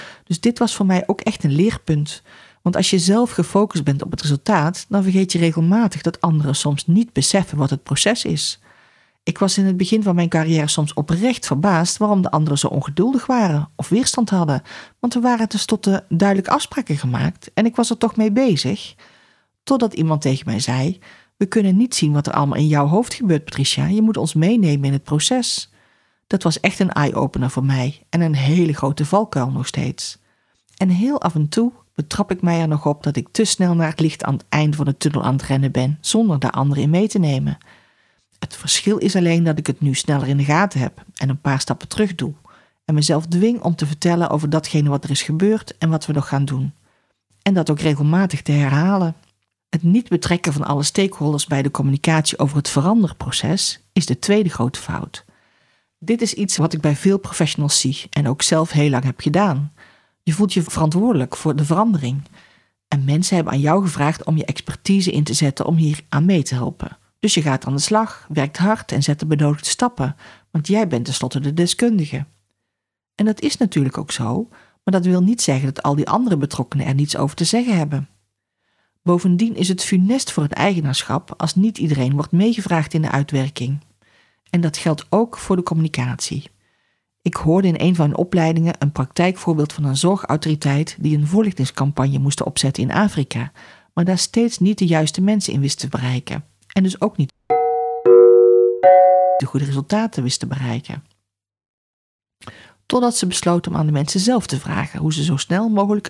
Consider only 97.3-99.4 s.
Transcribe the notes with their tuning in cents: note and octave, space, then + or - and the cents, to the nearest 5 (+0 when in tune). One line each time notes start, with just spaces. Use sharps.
A#4 -5 F#5 +10
F#4 +0 A#4 +30
C#5 +0 F#5 -15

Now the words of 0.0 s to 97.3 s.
Dus dit was voor mij ook echt een leerpunt. Want als je zelf gefocust bent op het resultaat, dan vergeet je regelmatig dat anderen soms niet beseffen wat het proces is. Ik was in het begin van mijn carrière soms oprecht verbaasd waarom de anderen zo ongeduldig waren of weerstand hadden. Want er waren tenslotte duidelijke afspraken gemaakt en ik was er toch mee bezig. Totdat iemand tegen mij zei: we kunnen niet zien wat er allemaal in jouw hoofd gebeurt, Patricia. Je moet ons meenemen in het proces. Dat was echt een eye-opener voor mij en een hele grote valkuil nog steeds. En heel af en toe betrap ik mij er nog op dat ik te snel naar het licht aan het eind van de tunnel aan het rennen ben, zonder daar anderen in mee te nemen. Het verschil is alleen dat ik het nu sneller in de gaten heb en een paar stappen terug doe en mezelf dwing om te vertellen over datgene wat er is gebeurd en wat we nog gaan doen. en dat ook regelmatig te herhalen. Het niet betrekken van alle stakeholders bij de communicatie over het veranderproces is de tweede grote fout. Dit is iets wat ik bij veel professionals zie en ook zelf heel lang heb gedaan. Je voelt je verantwoordelijk voor de verandering. En mensen hebben aan jou gevraagd om je expertise in te zetten om hier aan mee te helpen. Dus je gaat aan de slag, werkt hard en zet de benodigde stappen, want jij bent tenslotte de deskundige. En dat is natuurlijk ook zo, maar dat wil niet zeggen dat al die andere betrokkenen er niets over te zeggen hebben. Bovendien is het funest voor het eigenaarschap als niet iedereen wordt meegevraagd in de uitwerking. En dat geldt ook voor de communicatie. Ik hoorde in een van mijn opleidingen een praktijkvoorbeeld van een zorgautoriteit die een voorlichtingscampagne moest opzetten in Afrika, maar daar steeds niet de juiste mensen in wist te bereiken en dus ook niet